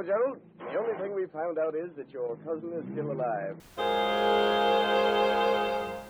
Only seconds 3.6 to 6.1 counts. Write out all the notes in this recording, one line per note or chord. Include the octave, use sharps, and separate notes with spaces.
F#2 G#3 F4 G#4 A#4 C5